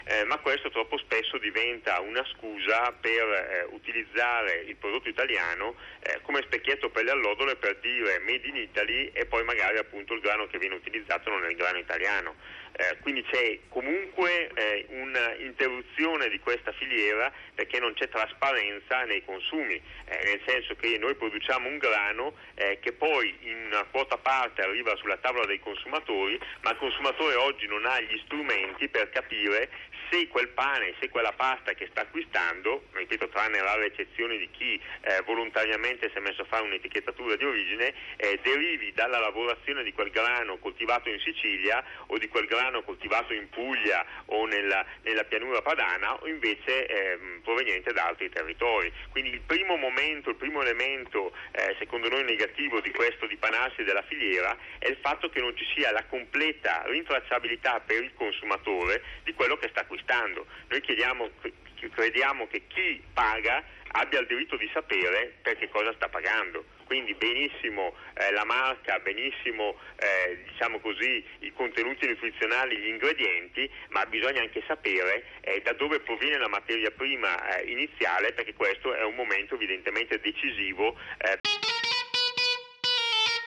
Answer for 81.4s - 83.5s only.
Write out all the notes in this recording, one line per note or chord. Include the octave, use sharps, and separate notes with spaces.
G#4
A4
A#4
A#4
B4
B4
B4
B4
A#4
A4
A#4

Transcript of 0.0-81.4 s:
ma questo troppo spesso diventa una scusa per utilizzare il prodotto italiano come specchietto per le allodole per dire made in Italy e poi magari appunto il grano che viene utilizzato non è il grano italiano. Eh, quindi c'è comunque eh, un'interruzione di questa filiera perché non c'è trasparenza nei consumi, eh, nel senso che noi produciamo un grano eh, che poi in una quota parte arriva sulla tavola dei consumatori, ma il consumatore oggi non ha gli strumenti per capire se quel pane, se quella pasta che sta acquistando, ripeto tranne rare eccezioni di chi eh, volontariamente si è messo a fare un'etichettatura di origine, eh, derivi dalla lavorazione di quel grano coltivato in Sicilia o di quel grano coltivato in Puglia o nella, nella pianura padana o invece eh, proveniente da altri territori. Quindi il primo momento, il primo elemento eh, secondo noi negativo di questo dipanarsi della filiera è il fatto che non ci sia la completa rintracciabilità per il consumatore di quello che sta acquistando acquistando. Noi chiediamo, crediamo che chi paga abbia il diritto di sapere per che cosa sta pagando quindi benissimo eh, la marca, benissimo eh, diciamo così, i contenuti nutrizionali, gli ingredienti, ma bisogna anche sapere eh, da dove proviene la materia prima eh, iniziale perché questo è un momento evidentemente decisivo eh,